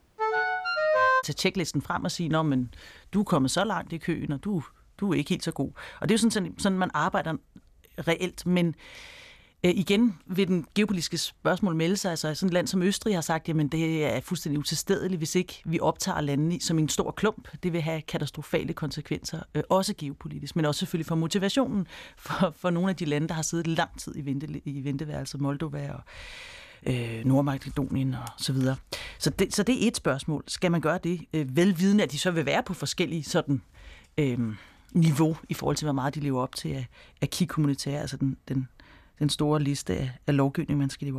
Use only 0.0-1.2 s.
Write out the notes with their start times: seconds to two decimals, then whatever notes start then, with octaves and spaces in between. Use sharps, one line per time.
0.20 A4
0.32 F#5
0.65 F6
0.77 D#5
0.94 C5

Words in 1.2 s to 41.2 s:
tage checklisten frem og sige, Nå, men du er kommet så langt i køen, og du, du er ikke helt så god. Og det er jo sådan, sådan man arbejder reelt, men øh, Øh, igen vil den geopolitiske spørgsmål melde sig. Altså sådan et land som Østrig har sagt, jamen det er fuldstændig utilstedeligt, hvis ikke vi optager landene som en stor klump. Det vil have katastrofale konsekvenser, øh, også geopolitisk, men også selvfølgelig for motivationen for, for nogle af de lande, der har siddet lang tid i, vente, i venteværelset, Moldova og øh, Nordmakedonien og så videre. Så det, så det er et spørgsmål. Skal man gøre det øh, velvidende, at de så vil være på forskellige sådan... Øh, niveau i forhold til, hvor meget de lever op til af, af key altså den, den den store liste af, af lovgivning, man skal leve